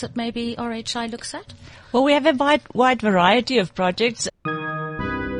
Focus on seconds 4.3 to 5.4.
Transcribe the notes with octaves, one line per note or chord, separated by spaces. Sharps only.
D#3 D#6 G#6
C2 G2 B4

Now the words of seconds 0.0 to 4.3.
that maybe RHI looks at. Well, we have a wide, wide variety of projects.